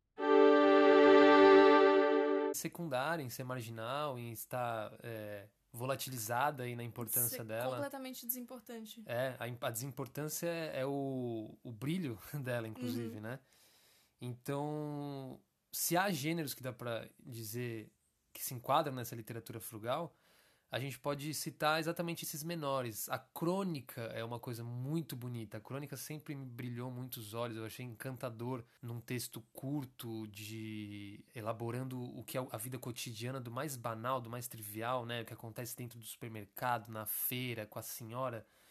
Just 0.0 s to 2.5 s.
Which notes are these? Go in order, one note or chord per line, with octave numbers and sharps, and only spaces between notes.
D4 G4 A4